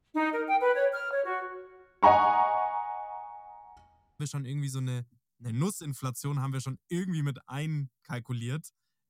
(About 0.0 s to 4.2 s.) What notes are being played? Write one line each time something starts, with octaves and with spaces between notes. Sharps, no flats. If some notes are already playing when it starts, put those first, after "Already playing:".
D#4
A#4
G5
B4
C#5
F6
C#5
F#4
D#5 F#5 G#5 A#5 C#6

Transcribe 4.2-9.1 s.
wir schon irgendwie so eine, eine Nussinflation haben wir schon irgendwie mit einkalkuliert?